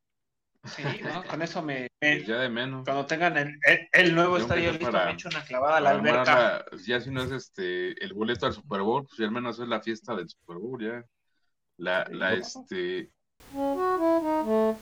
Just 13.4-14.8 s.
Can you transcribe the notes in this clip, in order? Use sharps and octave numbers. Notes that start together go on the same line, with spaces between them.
C#4
F#4
E4
D#4
A3